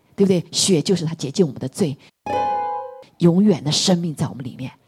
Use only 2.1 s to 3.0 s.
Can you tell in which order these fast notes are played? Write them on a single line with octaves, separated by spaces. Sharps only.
G#5 D5 B4 C5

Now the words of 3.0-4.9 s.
永远的生命在我们里面。